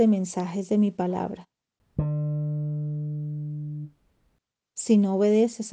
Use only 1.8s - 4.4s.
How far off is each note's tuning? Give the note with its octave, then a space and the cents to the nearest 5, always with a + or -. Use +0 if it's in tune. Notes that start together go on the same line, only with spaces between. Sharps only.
D3 +30